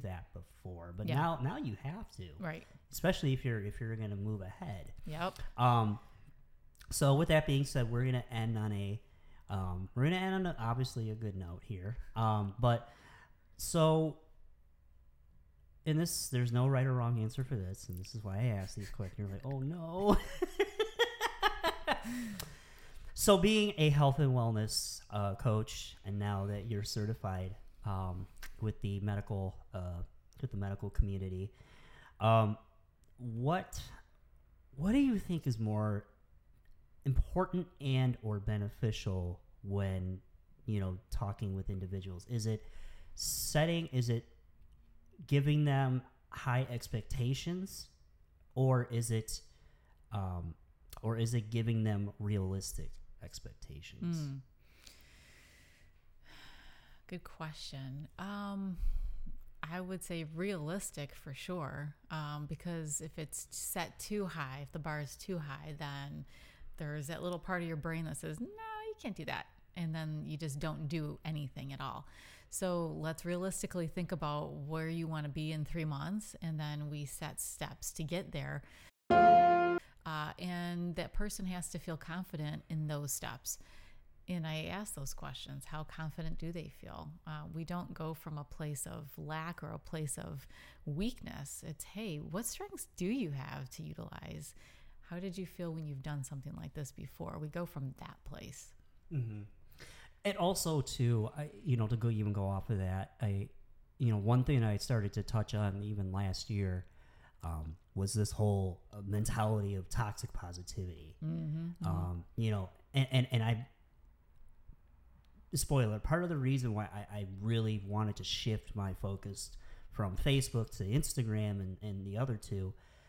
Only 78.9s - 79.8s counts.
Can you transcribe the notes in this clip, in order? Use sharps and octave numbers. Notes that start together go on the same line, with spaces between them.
F3 F4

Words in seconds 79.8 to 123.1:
Uh, and that person has to feel confident in those steps. And I ask those questions how confident do they feel? Uh, we don't go from a place of lack or a place of weakness. It's, hey, what strengths do you have to utilize? How did you feel when you've done something like this before? We go from that place. And also, too, I, you know, to go even go off of that, I, you know, one thing I started to touch on even last year um, was this whole uh, mentality of toxic positivity. Um, you know, and, and, and I, spoiler, part of the reason why I, I really wanted to shift my focus from Facebook to Instagram and, and the other two